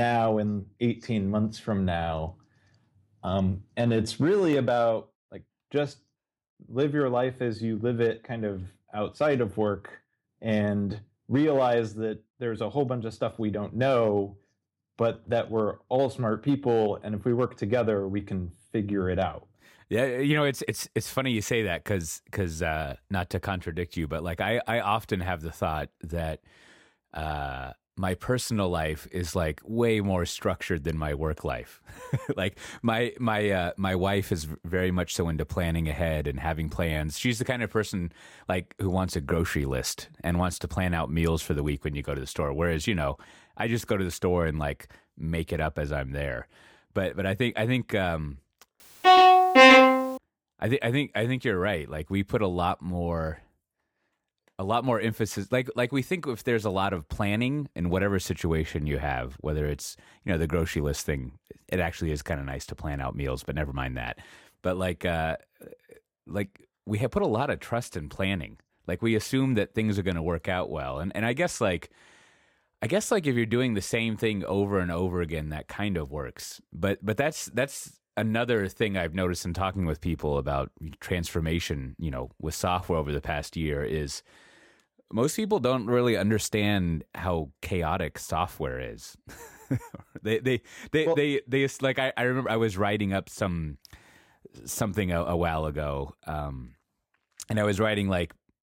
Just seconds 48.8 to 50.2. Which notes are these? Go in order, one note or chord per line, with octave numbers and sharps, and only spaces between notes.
F#4
C4